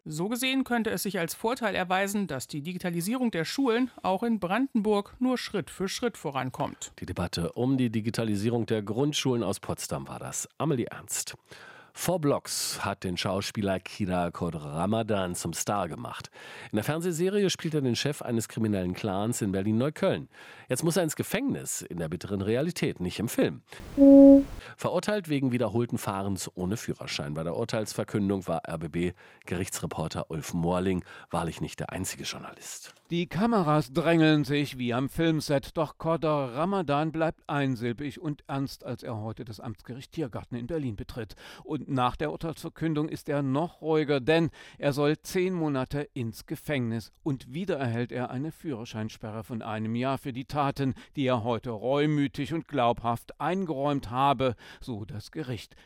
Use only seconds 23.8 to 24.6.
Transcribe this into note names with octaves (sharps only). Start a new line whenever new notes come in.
C#4